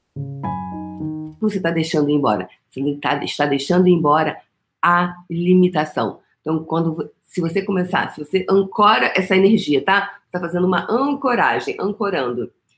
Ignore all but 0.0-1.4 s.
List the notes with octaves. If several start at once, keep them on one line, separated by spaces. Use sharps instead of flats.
C#3
F#2 G#5 B5
D#4
D#3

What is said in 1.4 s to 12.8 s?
você está deixando ir embora? Você tá, está deixando ir embora a limitação. Então, quando se você começar, se você ancora essa energia, tá? Está fazendo uma ancoragem, ancorando